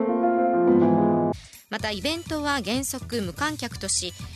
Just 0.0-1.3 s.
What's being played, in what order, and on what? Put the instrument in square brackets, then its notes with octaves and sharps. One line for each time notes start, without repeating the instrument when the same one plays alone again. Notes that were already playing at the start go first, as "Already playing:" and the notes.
Already playing: [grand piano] A3 C4 [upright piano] A#3
[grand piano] F4
F4
C4
F3
[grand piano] G#2 [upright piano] B3
[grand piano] E3
G#3
G#3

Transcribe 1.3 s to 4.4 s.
またイベントは原則無観客とし